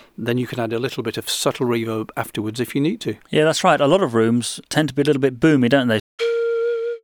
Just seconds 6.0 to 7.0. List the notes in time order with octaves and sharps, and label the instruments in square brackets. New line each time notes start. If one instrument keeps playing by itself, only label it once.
[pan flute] A#4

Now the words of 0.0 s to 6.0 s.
then you can add a little bit of subtle reverb afterwards if you need to. Yeah, that's right. A lot of rooms tend to be a little bit boomy, don't they?